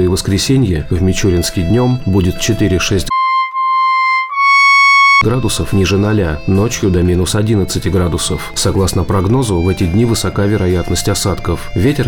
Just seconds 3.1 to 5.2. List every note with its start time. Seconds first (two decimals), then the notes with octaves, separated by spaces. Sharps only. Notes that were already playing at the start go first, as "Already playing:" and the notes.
Already playing: C6
3.54 C6
4.32 C#6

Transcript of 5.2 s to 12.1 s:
градусов ниже 0, ночью до минус 11 градусов. Согласно прогнозу, в эти дни высока вероятность осадков. Ветер